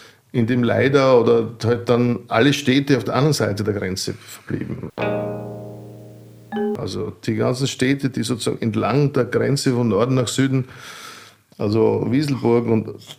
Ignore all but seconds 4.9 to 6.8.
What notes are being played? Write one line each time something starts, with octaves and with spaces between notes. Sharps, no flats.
A#1 D#2 G#3
A3 G#4